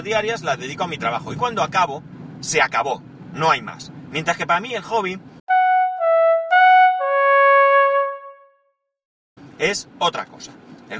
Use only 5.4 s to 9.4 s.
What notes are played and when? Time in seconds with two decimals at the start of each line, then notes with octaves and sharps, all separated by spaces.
5.50 F#5
6.00 E5
6.52 F#5
7.02 C#5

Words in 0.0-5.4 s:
diarias las dedico a mi trabajo. Y cuando acabo, se acabó, no hay más. Mientras que para mí el hobby